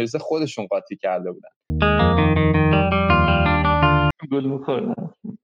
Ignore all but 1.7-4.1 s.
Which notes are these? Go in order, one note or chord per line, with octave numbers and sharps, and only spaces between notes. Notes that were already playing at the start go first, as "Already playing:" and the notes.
Already playing: D#2 D#3
G#3
F2 F3 A#3
D#3
D#3
D#3
G3
G3
D#2 D#3 F4
G3
D4
D4
D3 F4